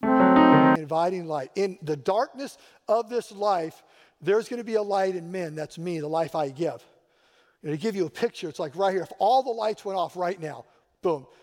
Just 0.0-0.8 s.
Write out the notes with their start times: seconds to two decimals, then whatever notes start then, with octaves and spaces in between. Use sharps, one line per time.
0.03 A3 C4
0.20 F#3
0.36 D#4
0.52 D#3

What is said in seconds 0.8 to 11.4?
inviting light. In the darkness of this life, there's going to be a light in men. That's me, the life I give. You to give you a picture, it's like right here. If all the lights went off right now, boom,